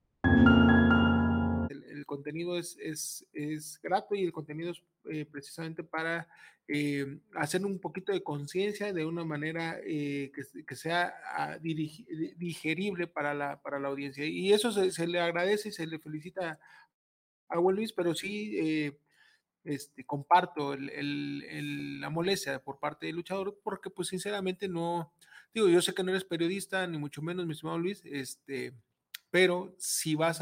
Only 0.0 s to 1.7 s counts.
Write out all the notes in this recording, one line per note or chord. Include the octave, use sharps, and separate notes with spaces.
F2 C#3 A#3 G#6
F6
G#6
F6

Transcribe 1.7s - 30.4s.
el, contenido es, es, es, grato y el contenido es eh, precisamente para eh, hacer un poquito de conciencia de una manera eh, que, que, sea ah, digerible para la, para la audiencia. Y eso se, le agradece y se le felicita a Juan Luis, pero sí este, comparto el, el, la molestia por parte del luchador porque pues sinceramente no Digo, yo sé que no eres periodista, ni mucho menos, mi estimado Luis, este, pero si vas